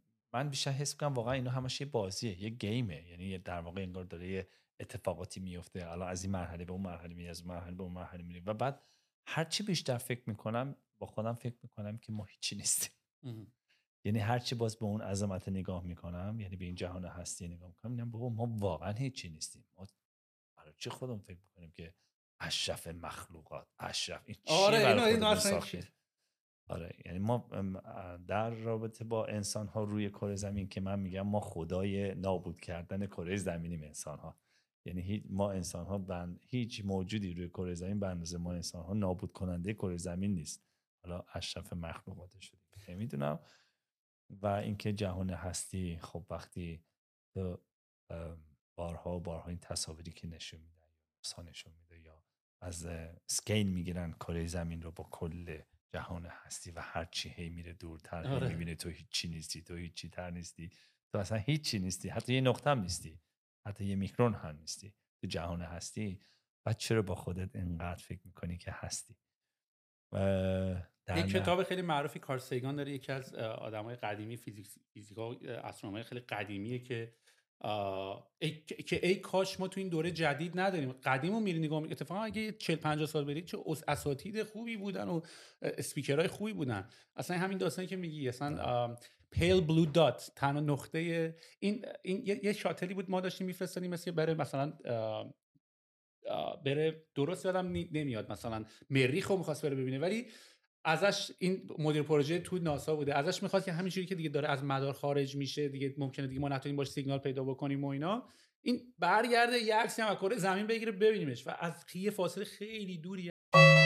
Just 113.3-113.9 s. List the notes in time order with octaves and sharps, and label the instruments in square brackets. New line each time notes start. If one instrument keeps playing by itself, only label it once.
[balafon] D#3 [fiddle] E5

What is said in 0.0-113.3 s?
من بیشتر حس کنم واقعا اینو همش یه بازیه یه گیمه. یعنی در واقع انگار داره یه اتفاقاتی میفته الان از این مرحله به اون مرحله میری از مرحله به اون مرحله میری. و بعد هر چی بیشتر فکر می‌کنم با خودم فکر می‌کنم که ما هیچی نیستیم. یعنی هرچی باز به اون عظمت نگاه می‌کنم یعنی به این جهان هستی نگاه می‌کنم میگم بابا ما واقعا هیچی نیستیم. ما برای چی خودم فکر می‌کنیم که اشرف مخلوقات اشرف این آره اینو اینو آره یعنی ما در رابطه با انسان ها روی کره زمین که من میگم ما خدای نابود کردن کره زمینیم انسان ها یعنی ما انسان ها بند هیچ موجودی روی کره زمین به اندازه ما انسان ها نابود کننده کره زمین نیست. حالا اشرف مخلوقات شده نمی‌دونم. و اینکه جهان هستی خب وقتی تو بارها و بارها این تصاویری که نشون میده یا نشون میده یا از سکیل می‌گیرن کره زمین رو با کل جهان هستی و هر چی هی میره دورتر آره. می‌بینه تو هیچی نیستی تو هیچی تر نیستی. تو اصلا هیچی نیستی. حتی یه نقطه هم نیستی. حتی یه میکرون هم نیستی. تو جهان هستی. بعد چرا با خودت انقدر فکر می‌کنی که هستی؟ یک کتاب خیلی معروفی کارسیگان داره یکی از آدمای قدیمی فیزیک فیزیکا استرونومای خیلی قدیمیه که ای... که ای کاش ما تو این دوره جدید نداریم. قدیم رو میری نگاه اتفاقا اگه 40 50 سال برید چه اساتید خوبی بودن و اسپیکرهای خوبی بودن. اصلا همین داستانی که میگی اصلا پیل بلو دات تنها نقطه این این یه شاتلی بود ما داشتیم میفرستادیم مثل بره مثلا بره درست یادم نمیاد مثلا مریخ رو می‌خواست بره ببینه ولی ازش این مدیر پروژه تو ناسا بوده ازش می‌خواد که همینجوری که دیگه داره از مدار خارج میشه دیگه ممکنه دیگه ما نتونیم باش سیگنال پیدا بکنیم و اینا این برگرده یه عکسی هم کره زمین بگیره ببینیمش و از یه فاصله خیلی دوری